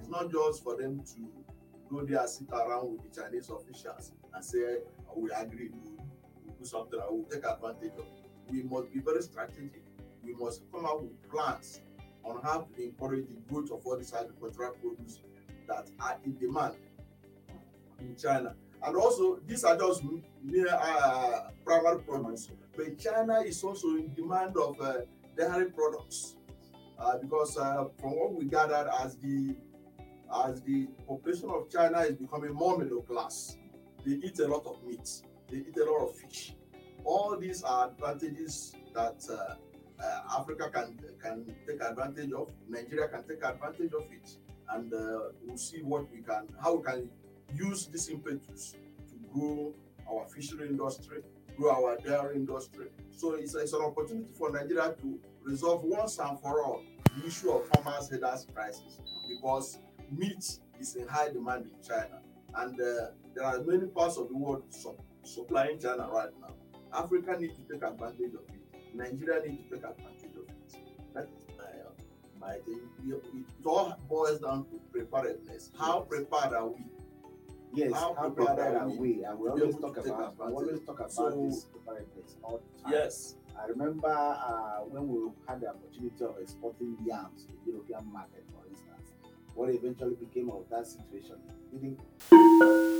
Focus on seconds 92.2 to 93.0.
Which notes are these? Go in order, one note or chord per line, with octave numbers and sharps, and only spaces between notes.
E4
C5